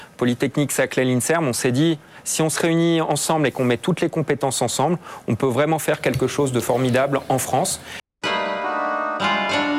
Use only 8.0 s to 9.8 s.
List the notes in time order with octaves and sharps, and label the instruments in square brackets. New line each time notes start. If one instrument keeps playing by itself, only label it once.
[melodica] G3 D#4 [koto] A3 A#3 B4
[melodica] D4 D#4 F#4
[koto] G3 G#3 F4 [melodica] E4
[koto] D4 F#4 F5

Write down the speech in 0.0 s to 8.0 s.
Polytechnique, Saclay, l'INSERM, on s'est dit, si on se réunit ensemble et qu'on met toutes les compétences ensemble, on peut vraiment faire quelque chose de formidable en France.